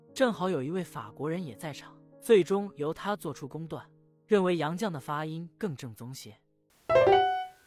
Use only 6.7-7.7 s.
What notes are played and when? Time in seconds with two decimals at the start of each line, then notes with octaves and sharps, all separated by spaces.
6.90 E5
6.95 C5
7.01 D5
7.07 G4
7.12 F#5